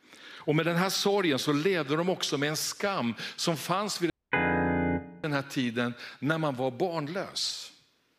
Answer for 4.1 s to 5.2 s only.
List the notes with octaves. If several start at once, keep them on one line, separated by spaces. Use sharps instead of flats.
F2 D3 D#4 G#4 B4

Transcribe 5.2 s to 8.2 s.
den här tiden när man var barnlös.